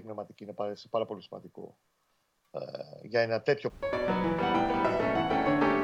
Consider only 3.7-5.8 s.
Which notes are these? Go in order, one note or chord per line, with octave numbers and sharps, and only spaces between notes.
C#5
B2 D5
F#3 B3
E3
G3 B3 F#5
A2 G5
G3 B3
B2 E5
A3 C#4
E3 F#5
A3 C#4 G5
D3 C#5
A3 C#4 G4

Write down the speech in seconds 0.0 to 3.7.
η πνευματική είναι πάρα, πάρα πολύ σημαντικό ε, για ένα τέτοιο